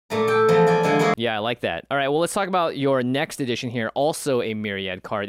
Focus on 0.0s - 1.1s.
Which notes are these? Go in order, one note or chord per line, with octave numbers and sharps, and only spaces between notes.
A#2 A3 A#5
A4 G5
E2 E3 F3 A#5
F4 D5 G#5
D3 E3 G#3 F4 F#5 G#5
G#3 A#3 E4 F#4 G#4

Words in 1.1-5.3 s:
Yeah, I like that. All right, well, let's talk about your next edition here. Also a Myriad card.